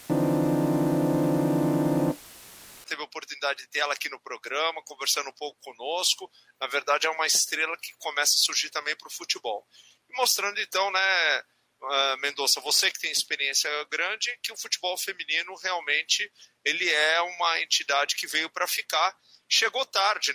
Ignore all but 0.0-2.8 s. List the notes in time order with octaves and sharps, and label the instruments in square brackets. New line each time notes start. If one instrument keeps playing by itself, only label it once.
[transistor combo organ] D3 E3 F3 C4 D4 D#4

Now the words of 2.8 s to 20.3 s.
teve a oportunidade de ter ela aqui no programa, conversando um pouco conosco. Na verdade, é uma estrela que começa a surgir também para o futebol. E mostrando então, né, uh, Mendonça, você que tem experiência grande, que o futebol feminino realmente ele é uma entidade que veio para ficar chegou tarde,